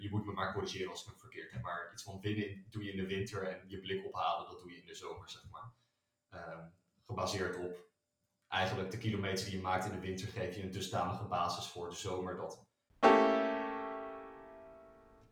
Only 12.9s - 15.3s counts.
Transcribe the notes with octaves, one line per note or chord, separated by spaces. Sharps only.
A3 A#3 C#4 E4 G4 A4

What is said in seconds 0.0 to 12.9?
Je moet me maar corrigeren als ik hem verkeerd heb. Maar iets van winnen doe je in de winter en je blik ophalen, dat doe je in de zomer, zeg maar. Ehm, gebaseerd op eigenlijk de kilometers die je maakt in de winter geef je een dusdanige basis voor de zomer dat